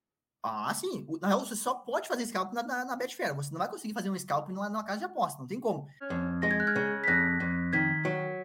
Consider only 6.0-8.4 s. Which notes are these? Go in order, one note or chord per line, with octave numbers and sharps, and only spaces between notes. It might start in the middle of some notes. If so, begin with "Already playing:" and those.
Already playing: C#4 F6 G#6
F2
G#3 A#6
G#6
F#6
F6 G#6
C#3
B6
F2 F#6 A#6
F2
D#3 G#6 B6
F#3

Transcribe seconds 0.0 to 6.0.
Ah, sim. Na real, você só pode fazer scalp na, na, na Betfair. Você não vai conseguir fazer um scalp numa, numa casa de aposta. Não tem como.